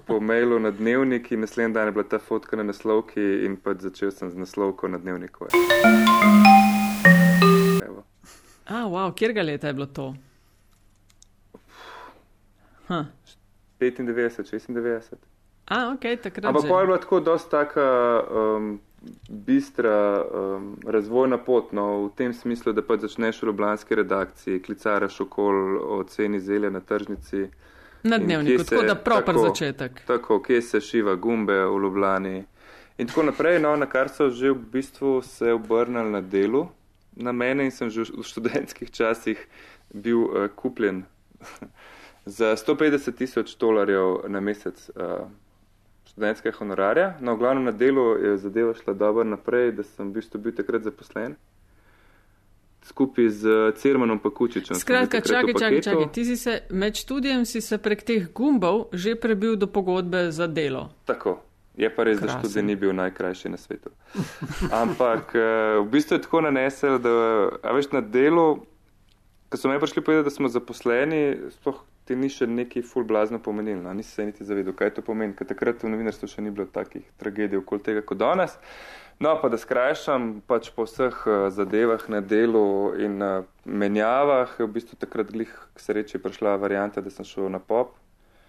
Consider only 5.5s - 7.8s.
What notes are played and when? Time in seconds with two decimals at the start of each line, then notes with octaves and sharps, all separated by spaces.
5.54 F4
5.70 D5
5.84 A3
6.07 C6
6.22 G#3
6.45 G5
7.05 F3
7.42 G4